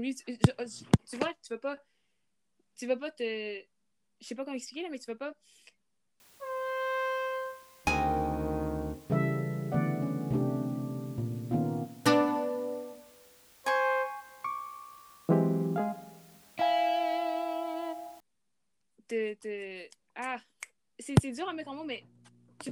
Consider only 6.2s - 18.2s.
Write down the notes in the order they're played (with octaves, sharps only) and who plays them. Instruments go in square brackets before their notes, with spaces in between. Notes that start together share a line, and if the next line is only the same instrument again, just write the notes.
[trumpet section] C5
[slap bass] D2 [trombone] D#3 [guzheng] C4 G#4 A#4 [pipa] G#5
[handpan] C#3 E3 G3 A4 E5
D3 E3 A3 B3 D5 F#5
C#4
C3 A3 D4 G4
A#2
D#3 A#3 B3 C#4 F4
[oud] B3 D4
[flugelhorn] C5 [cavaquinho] G#5 C#6
[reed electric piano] C#6 D6
E3 F#3 G#3 C4 G4
G#3 G#4 F5
[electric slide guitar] E4 [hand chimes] F5 G#5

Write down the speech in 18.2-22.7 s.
Te. Ah! C'est dur à mettre en mots, mais tu,